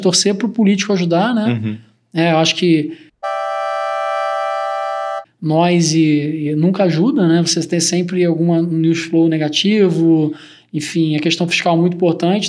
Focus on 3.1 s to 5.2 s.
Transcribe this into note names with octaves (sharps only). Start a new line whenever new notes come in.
D5 E5 G5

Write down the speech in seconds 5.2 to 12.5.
nós e, e, nunca ajuda, né? Você tem sempre algum news flow negativo, enfim, a questão fiscal muito importante.